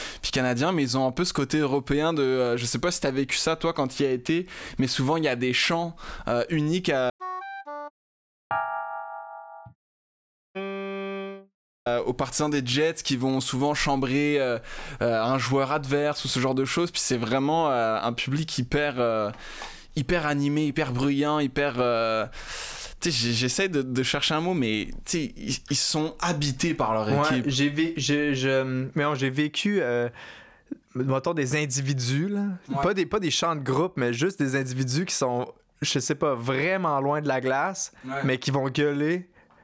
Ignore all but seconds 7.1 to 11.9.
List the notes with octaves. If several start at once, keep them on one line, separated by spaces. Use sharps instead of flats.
F#4
G5
D4
E5 G5 G#5 A#5 D6 F6
G3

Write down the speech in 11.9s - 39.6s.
aux partisans des Jets qui vont souvent chambrer un joueur adverse ou ce genre de choses, puis c'est vraiment un public hyper, hyper animé, hyper bruyant, hyper j'essaie de, chercher un mot, mais ils, ils sont habités par leur équipe. J'ai j'ai vécu euh, des individus, là. Pas, des, pas des chants de groupe, mais juste des individus qui sont, je sais pas, vraiment loin de la glace, mais qui vont gueuler